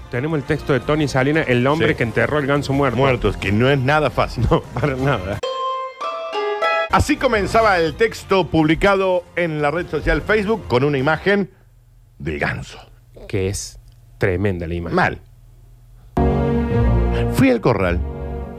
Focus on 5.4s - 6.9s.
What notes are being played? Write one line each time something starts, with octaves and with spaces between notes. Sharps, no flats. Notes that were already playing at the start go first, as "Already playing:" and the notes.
C5
E5 D6
G4 G#4
E5 G#5